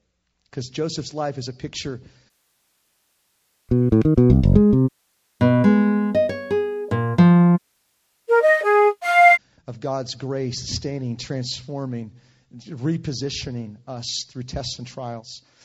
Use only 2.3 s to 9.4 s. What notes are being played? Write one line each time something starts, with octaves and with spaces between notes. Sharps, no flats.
B2
A2
D#3
B2
C2
F#1
G#3
C3
B2
G#3
D#5
C#5
G#4
A#2
F3
A#4
D#5
G#4
F5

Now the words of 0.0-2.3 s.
because Joseph's life is a picture